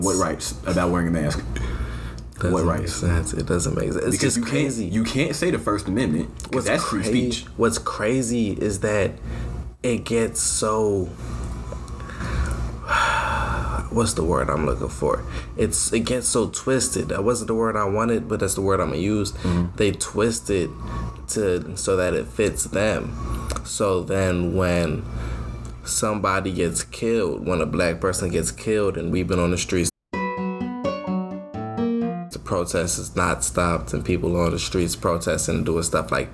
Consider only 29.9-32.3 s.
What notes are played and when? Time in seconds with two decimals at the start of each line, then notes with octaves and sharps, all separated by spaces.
30.13 F#3 B4
30.37 F#3
30.60 B3
30.84 D4 C#5
31.07 F#3
31.31 D4
31.54 A2
31.77 A#3
32.01 F3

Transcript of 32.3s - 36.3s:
the protest is not stopped, and people on the streets protesting and doing stuff like